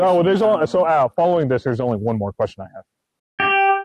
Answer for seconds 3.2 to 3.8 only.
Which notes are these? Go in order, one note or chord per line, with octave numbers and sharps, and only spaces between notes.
G4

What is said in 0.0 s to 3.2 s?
No, there's um, only so uh, following this. There's only one more question I have.